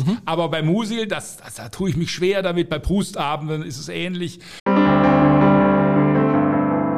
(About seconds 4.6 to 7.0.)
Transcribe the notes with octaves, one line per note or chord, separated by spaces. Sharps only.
G3 C4
D4
D2 C4
D2 C4
D3
G3
D2
D2
D3
A3 C4
G2
G2 C4
E3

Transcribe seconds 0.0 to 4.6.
Mhm. Aber bei Musil, das, das, da tue ich mich schwer damit. Bei Proust-Abenden ist es ähnlich.